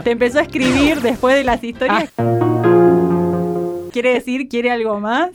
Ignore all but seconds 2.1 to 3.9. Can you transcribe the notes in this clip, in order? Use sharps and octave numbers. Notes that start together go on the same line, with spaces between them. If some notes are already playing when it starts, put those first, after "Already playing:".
A#2 A#3
A#2 D#4 F#4
F3 F4 G#4
F#2
F3
F3
F3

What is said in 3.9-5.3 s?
quiere decir, quiere algo más.